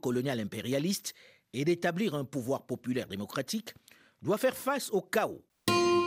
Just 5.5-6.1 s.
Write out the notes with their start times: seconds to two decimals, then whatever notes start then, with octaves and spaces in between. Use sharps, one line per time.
5.68 F4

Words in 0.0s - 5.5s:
coloniales impérialistes et d'établir un pouvoir populaire démocratique, doit faire face au chaos,